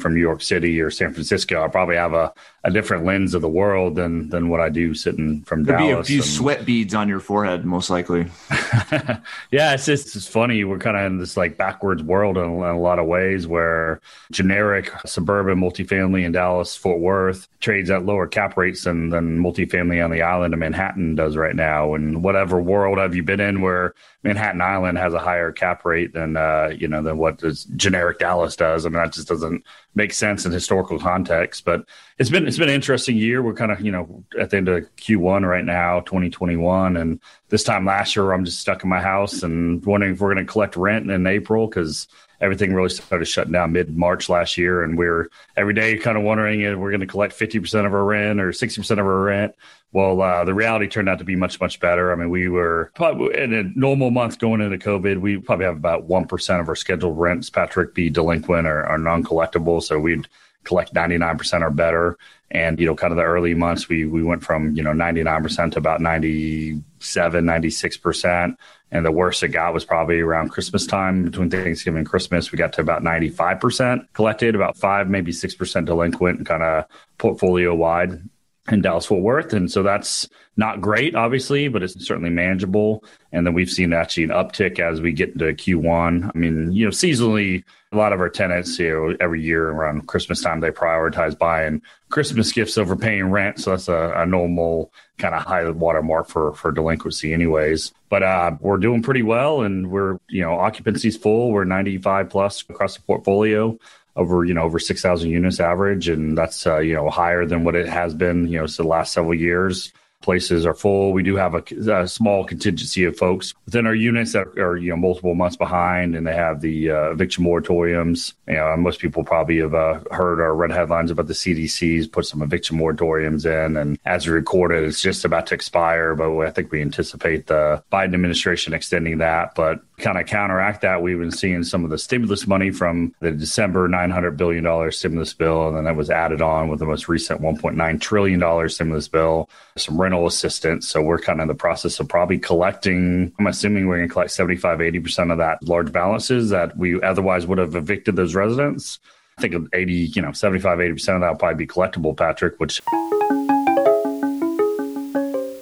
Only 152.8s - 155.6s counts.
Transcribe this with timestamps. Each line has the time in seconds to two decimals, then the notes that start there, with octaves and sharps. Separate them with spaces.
152.87 A#5
152.92 E4 G#5
153.12 G#4
153.21 G#5
153.30 C#4
153.49 C#4 G#5
153.67 E4 G5
153.77 C#5
153.86 G#4 E5
154.05 C#4
154.23 C#4
154.42 E4
154.59 G#4
154.79 C#4
154.96 C#4
155.15 C#4 C#5
155.34 G4 C5